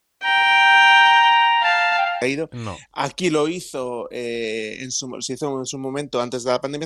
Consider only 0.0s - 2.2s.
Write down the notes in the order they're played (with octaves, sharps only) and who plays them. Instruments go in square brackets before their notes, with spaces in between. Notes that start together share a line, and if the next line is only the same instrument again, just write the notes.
[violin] G5 [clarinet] A#5
[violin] F5 [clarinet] A5
[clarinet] G5
F5